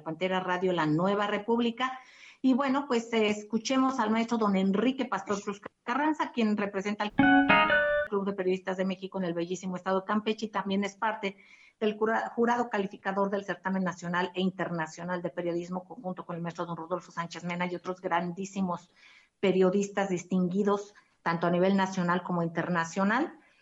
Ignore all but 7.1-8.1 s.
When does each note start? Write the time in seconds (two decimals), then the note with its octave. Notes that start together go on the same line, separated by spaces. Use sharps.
7.19 C#4 F#5
7.49 G#3 D#4 F5
7.70 D5 F#6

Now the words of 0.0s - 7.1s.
Pantera Radio, La Nueva República. Y bueno, pues eh, escuchemos al maestro don Enrique Pastor Cruz Carranza, quien representa al